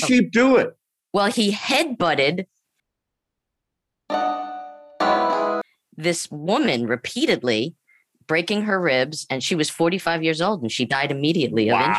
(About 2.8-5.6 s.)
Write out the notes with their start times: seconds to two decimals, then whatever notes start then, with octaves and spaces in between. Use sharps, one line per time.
4.10 D4 D#5 F#5
5.00 F#3 G#3 B3 E4 G4 B4
5.16 F#5
5.30 E4 G#4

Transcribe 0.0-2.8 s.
sheep do it? Well, he headbutted